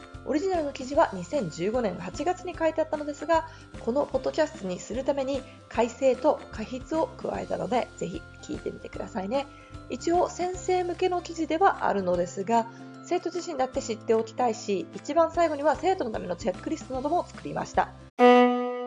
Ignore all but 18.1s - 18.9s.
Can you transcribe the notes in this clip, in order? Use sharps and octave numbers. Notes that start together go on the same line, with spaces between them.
B3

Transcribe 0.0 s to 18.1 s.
オリジナルの記事は2015年8月に書いてあったのですが、このポッドキャストにするために改正と過筆を加えたので、ぜひ聞いてみてくださいね。一応先生向けの記事ではあるのですが、生徒自身だって知っておきたいし、一番最後には生徒のためのチェックリストなども作りました。